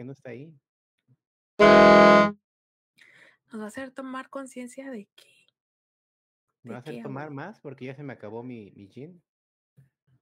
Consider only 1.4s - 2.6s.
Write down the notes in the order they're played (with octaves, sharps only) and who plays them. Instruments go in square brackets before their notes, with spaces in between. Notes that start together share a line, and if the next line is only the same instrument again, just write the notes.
[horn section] F#2 E3 G#3